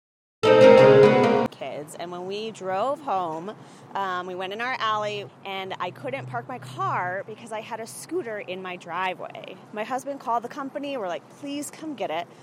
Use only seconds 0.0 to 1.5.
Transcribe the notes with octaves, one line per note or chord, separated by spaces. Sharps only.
C4 D#4 A4
C4 C#4 A#4
C#3 G#3
B3 F#4
A#3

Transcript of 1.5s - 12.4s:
kids. And when we drove home, um, we went in our alley and I couldn't park my car because I had a scooter in my driveway. My husband called the company, we're like, please come get it.